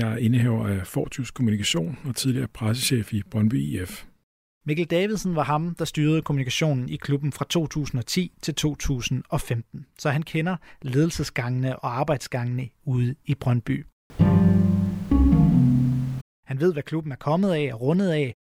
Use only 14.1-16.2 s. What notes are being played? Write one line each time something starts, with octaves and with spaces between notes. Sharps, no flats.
G2 E3 F3 G3
C2 C#4
D#3 F3 G#3
C3 B3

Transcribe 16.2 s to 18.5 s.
Han ved, hvad klubben er kommet af og rundet af,